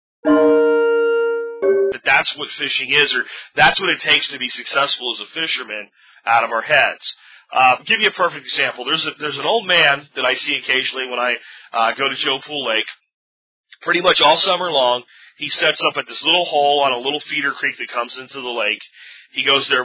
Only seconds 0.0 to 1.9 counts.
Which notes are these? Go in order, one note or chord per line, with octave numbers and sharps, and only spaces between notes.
D4 A#4 D#5 C6
G4 C#5